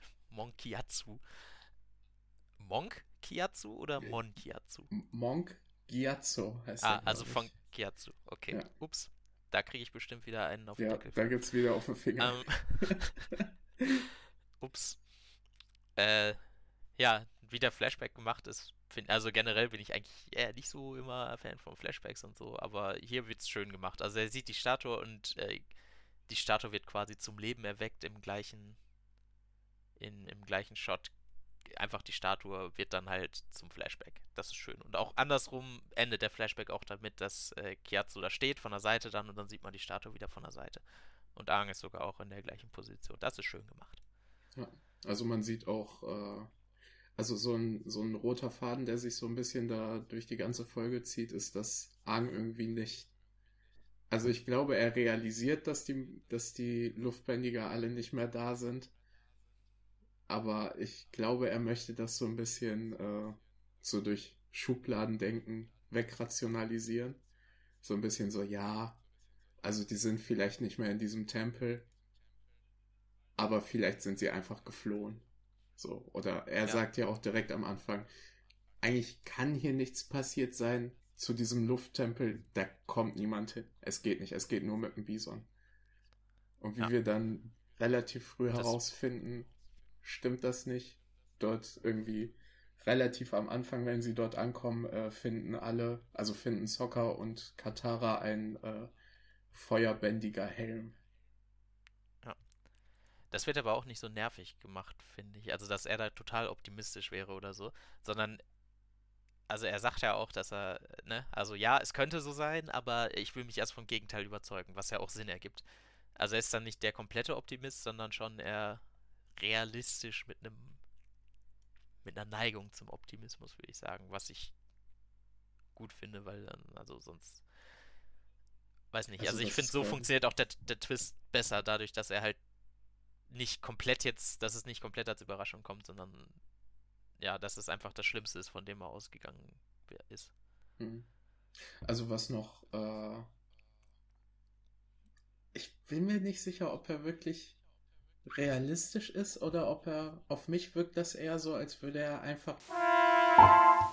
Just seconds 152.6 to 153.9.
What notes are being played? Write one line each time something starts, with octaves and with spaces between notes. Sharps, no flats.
E4 F4
A5 C6